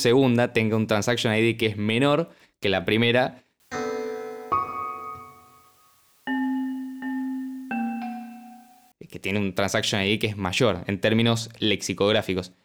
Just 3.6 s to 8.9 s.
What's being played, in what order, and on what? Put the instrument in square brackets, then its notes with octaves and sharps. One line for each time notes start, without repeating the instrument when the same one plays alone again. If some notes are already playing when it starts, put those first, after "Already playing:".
[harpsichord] D3 B3 C4
[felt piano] C#6 D#6
[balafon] C4
C4
A#3
F#5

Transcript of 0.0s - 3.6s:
segunda tenga un transaction ID que es menor que la primera,